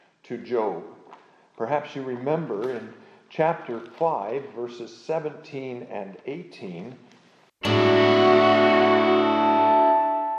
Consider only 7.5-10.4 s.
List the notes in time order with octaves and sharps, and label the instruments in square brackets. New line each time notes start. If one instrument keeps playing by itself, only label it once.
[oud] A2 G#3 [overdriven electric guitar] D4 E4 [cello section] F#4
[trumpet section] A5